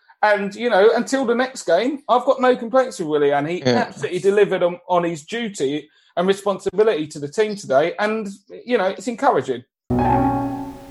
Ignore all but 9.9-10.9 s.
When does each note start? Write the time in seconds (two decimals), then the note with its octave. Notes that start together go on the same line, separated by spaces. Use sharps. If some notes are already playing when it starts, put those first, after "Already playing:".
Already playing: B1
9.99 G#5
10.05 G5 A5
10.12 C#4